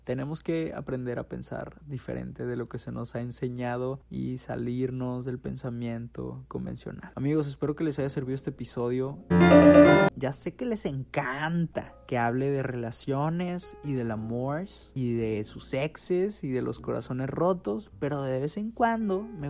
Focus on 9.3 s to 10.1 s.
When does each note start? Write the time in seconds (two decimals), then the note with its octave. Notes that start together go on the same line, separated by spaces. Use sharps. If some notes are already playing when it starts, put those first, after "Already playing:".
Already playing: F2 D3 F3
9.41 F4
9.51 D4
9.62 D4
9.74 D4
9.85 D#3 G3 F4